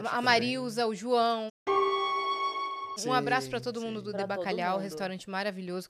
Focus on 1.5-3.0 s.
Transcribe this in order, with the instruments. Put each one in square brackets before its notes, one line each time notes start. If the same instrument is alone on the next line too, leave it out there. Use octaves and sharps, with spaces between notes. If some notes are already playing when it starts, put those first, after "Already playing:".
[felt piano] G4 [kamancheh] C#6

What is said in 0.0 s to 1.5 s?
A também. Marilza, o João.